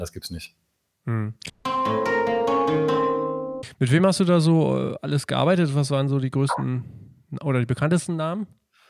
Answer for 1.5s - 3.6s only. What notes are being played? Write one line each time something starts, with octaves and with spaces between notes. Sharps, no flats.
C4
A2
A#4
A#3
C#4
D#3
C4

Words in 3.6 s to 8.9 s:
Mit wem hast du da so äh, alles gearbeitet? Was waren so die größten oder die bekanntesten Namen?